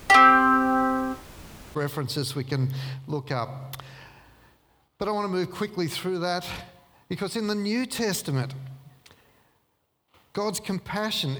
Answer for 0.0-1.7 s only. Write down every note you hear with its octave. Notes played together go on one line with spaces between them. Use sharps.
C4 G4